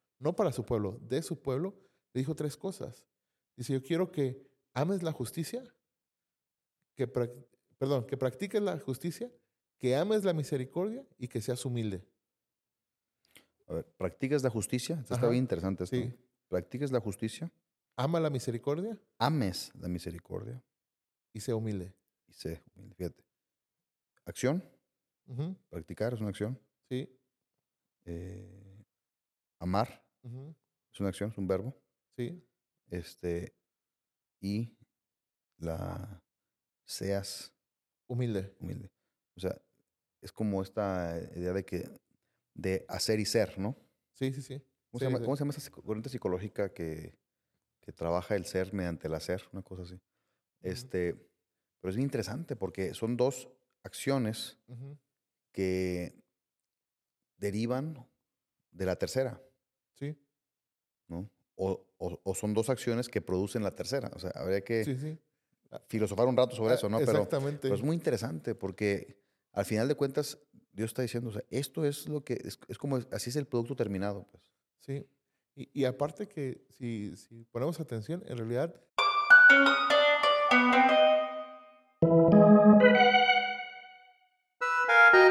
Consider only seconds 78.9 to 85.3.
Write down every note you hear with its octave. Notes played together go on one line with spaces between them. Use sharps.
D6
F#6
C#4
D#6
D4
D5
B3
C4
D#5
E3
G#3
B4
F#5
B4 E6
A#4 F5 G#5
F#4 D#5 G5 A#5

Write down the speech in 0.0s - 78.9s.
no para su pueblo, de su pueblo, le dijo tres cosas. Dice, yo quiero que ames la justicia, que, perdón, que practiques la justicia, que ames la misericordia y que seas humilde. A ver, ¿practicas la justicia? Esto está bien interesante esto. Sí. ¿Practicas la justicia? Ama la misericordia. Ames la misericordia. Y sé humilde. Y sé humilde, fíjate. Acción. Practicar es una acción. Sí. Eh, amar es una acción, es un verbo. Sí. Este, y la seas humilde. Humilde. O sea, es como esta idea de que de hacer y ser, ¿no? Sí, sí, sí. ¿Cómo, se, llama, esa corriente psicológica que, que, trabaja el ser mediante el hacer? Una cosa así. Este, pero es bien interesante porque son dos acciones que derivan de la tercera. Sí. ¿No? O, o, son dos acciones que producen la tercera. O sea, habría que filosofar un rato sobre ah, eso, ¿no? Exactamente. Pero, es muy interesante porque al final de cuentas Dios está diciendo, o sea, esto es lo que, es, es como, así es el producto terminado, pues. Sí. Y, y aparte que si, si, ponemos atención, en realidad